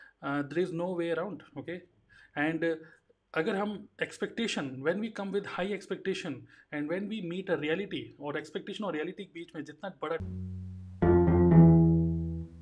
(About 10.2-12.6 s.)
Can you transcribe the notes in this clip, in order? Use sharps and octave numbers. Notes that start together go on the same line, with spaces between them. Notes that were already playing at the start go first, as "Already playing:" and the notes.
Already playing: F#2
F2 F3
F2 F3
E2 E3